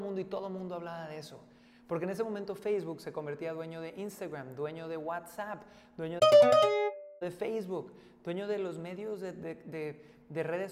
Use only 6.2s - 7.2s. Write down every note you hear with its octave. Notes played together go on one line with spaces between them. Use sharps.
D#5
D5
B3
D#5
G#4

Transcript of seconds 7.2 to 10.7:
de Facebook, dueño de los medios de, redes